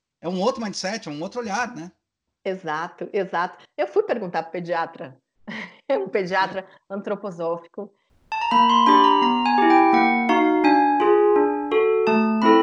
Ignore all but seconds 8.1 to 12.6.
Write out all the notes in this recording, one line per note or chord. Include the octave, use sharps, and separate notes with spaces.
A5
A#5
A#3 B5
C6
D4 G4 B5
A#5
B3 A#5
G#5
E4 G4
G5
A#3 F#5
D#4 F#4 F5
D4 G#5
F4 G#4
D4
F#4 A4
A3 A5
C4 E4 A4 B5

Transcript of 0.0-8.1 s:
é, um outro mindset, é um outro olhar, né? Exato, exato. Eu fui perguntar para o pediatra, um pediatra antroposófico,